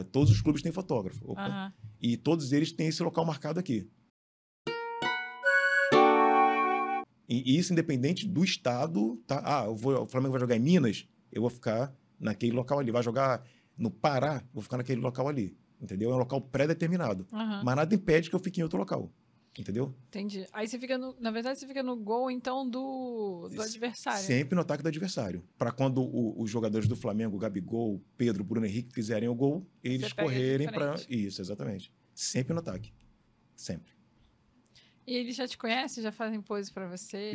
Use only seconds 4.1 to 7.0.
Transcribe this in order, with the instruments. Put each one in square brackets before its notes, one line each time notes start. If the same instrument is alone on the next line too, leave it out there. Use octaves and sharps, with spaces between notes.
[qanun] A#4
F#5 B5
[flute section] C#5 F#6
[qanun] A#3 D4 A4 [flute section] F#4 G5 C#6